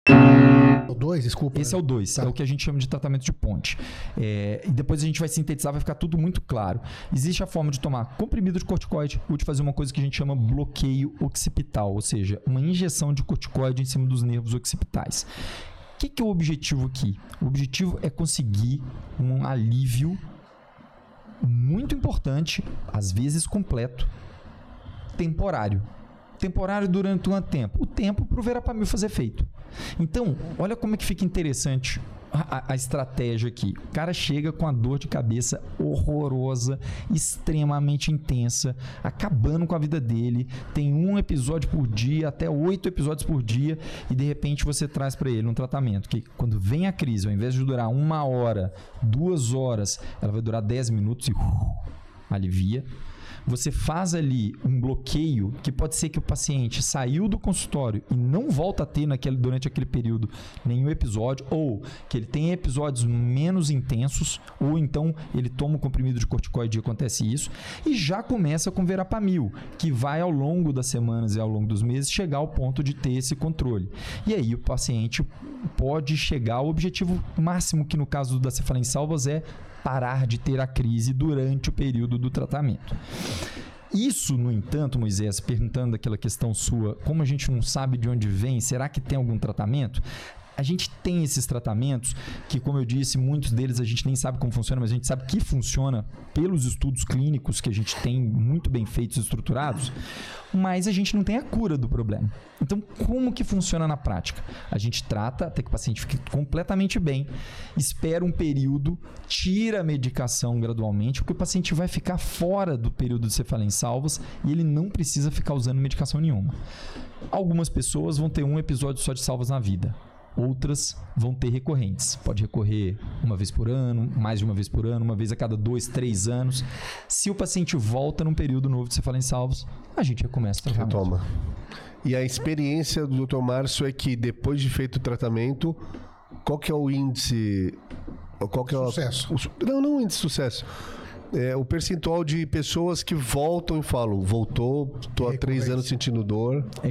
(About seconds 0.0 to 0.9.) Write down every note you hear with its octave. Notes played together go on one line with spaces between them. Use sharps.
B1 C#3 E7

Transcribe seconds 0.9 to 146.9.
o 2, desculpa. Esse é o 2, tá. é o que a gente chama de tratamento de ponte. É, e depois a gente vai sintetizar, vai ficar tudo muito claro. Existe a forma de tomar comprimido de corticoide ou de fazer uma coisa que a gente chama bloqueio occipital, seja, uma injeção de corticoide em cima dos nervos occipitais. O que, que é o objetivo aqui? O objetivo é conseguir um alívio muito importante, às vezes completo, temporário temporário durante um tempo. O tempo para o verapamil fazer efeito. Então, olha como é que fica interessante a, a, estratégia aqui. O cara chega com a dor de cabeça horrorosa, extremamente intensa, acabando com a vida dele. Tem um episódio por dia, até oito episódios por dia, e de repente você traz para ele um tratamento que, quando vem a crise, ao invés de durar uma hora, duas horas, ela vai durar dez minutos e uh, alivia você faz ali um bloqueio que pode ser que o paciente saiu do consultório e não volta a ter naquele, durante aquele período nenhum episódio, ou que ele tem episódios menos intensos, ou então ele toma um comprimido de corticoide e acontece isso, e já começa com verapamil, que vai ao longo das semanas e ao longo dos meses chegar ao ponto de ter esse controle. E aí o paciente pode chegar ao objetivo máximo, que no caso da cefaleia em salvas é parar de ter a crise durante o período do tratamento. Isso, no entanto, Moisés, perguntando aquela questão sua, como a gente não sabe de onde vem, será que tem algum tratamento? A gente tem esses tratamentos que, como eu disse, muitos deles a gente nem sabe como funciona, mas a gente sabe que funciona pelos estudos clínicos que a gente tem muito bem feitos estruturados, mas a gente não tem a cura do problema. Então, como que funciona na prática? A gente trata até que o paciente fique completamente bem, espera um período, tira a medicação gradualmente, porque o paciente vai ficar fora do período de cefaleia em salvas e ele não precisa ficar usando medicação nenhuma. Algumas pessoas vão ter um episódio só de salvas na vida Outras vão ter recorrentes. Pode recorrer uma vez por ano, mais de uma vez por ano, uma vez a cada dois, três anos. Se o paciente volta num período novo de cefaleia em salvos, a gente recomeça o tratamento. Retoma. E a experiência do Dr. Márcio é que depois de feito o tratamento, qual que é o índice... Qual que é sucesso. O, não, não o índice de sucesso é, o percentual de pessoas que voltam e falam, voltou, tô há três anos sentindo dor. É